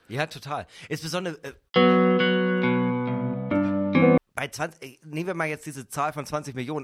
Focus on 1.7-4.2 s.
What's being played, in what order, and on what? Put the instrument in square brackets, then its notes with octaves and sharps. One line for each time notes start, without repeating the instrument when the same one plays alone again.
[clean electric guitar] F#3 [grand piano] B3
[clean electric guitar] F#3
B2
C2
[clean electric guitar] G2 [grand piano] D4
[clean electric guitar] E3 [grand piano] C4
[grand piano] B3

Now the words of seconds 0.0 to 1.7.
Ja, total. Insbesondere äh,